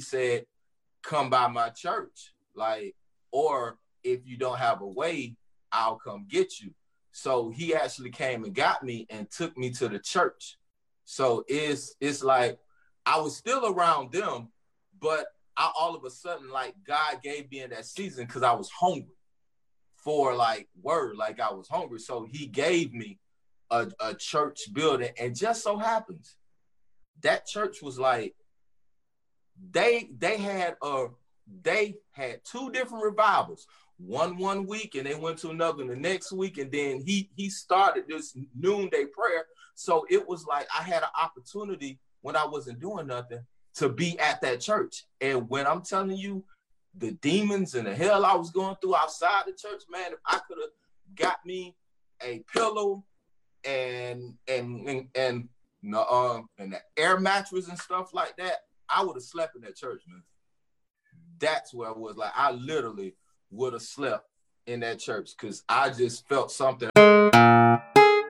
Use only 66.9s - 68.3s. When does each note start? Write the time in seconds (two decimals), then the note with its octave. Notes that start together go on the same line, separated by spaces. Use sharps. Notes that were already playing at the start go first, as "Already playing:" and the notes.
66.96 G#3
67.33 A#2
67.96 G#4